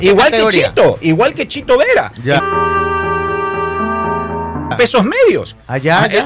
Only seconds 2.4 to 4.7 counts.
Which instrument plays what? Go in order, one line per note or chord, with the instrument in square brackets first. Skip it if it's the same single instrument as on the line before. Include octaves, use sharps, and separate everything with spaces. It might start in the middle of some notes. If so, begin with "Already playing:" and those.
Already playing: [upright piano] E2 [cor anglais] G4
[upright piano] E2
E2
E2
E2
E2
A3
E2
E2
D3